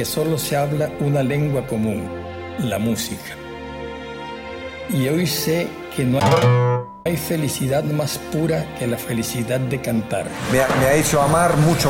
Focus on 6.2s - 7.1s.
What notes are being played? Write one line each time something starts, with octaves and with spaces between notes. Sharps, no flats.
G2
C#3
E3
F3
B2